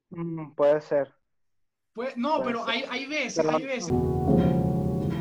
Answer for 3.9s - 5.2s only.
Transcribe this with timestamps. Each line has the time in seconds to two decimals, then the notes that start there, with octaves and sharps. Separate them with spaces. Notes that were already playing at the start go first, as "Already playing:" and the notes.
Already playing: F#1 E2 B2 F#4
4.26 E1 D#2 C#3 F3
5.01 E3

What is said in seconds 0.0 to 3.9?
Mm, Puede ser. Pues, no, Puede pero ser. hay, hay veces, Pero, hay veces.